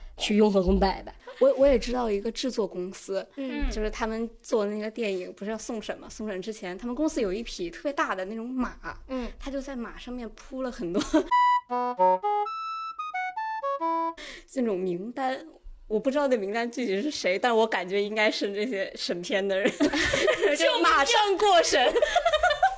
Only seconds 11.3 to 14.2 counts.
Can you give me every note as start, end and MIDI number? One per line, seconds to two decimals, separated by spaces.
11.31 11.56 83
11.70 11.91 59
11.99 12.14 54
12.23 12.43 68
12.46 12.90 88
12.99 13.10 87
13.14 13.29 78
13.37 13.59 81
13.63 13.75 73
13.80 14.09 64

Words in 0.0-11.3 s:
去雍和宫拜拜。我我也知道一个制作公司，嗯就是他们做那个电影不是要送审吗？送审之前，他们公司有一匹特别大的那种马，嗯，他就在马上面铺了很多